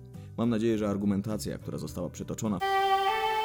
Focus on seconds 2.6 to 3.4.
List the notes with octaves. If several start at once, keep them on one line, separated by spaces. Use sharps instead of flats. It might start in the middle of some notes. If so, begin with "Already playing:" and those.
Already playing: G4
A4